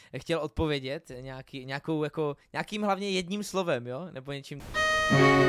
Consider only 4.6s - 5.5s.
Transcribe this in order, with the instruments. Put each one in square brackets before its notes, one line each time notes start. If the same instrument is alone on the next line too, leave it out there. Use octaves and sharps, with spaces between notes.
[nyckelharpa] D#5
[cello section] C#3 F#4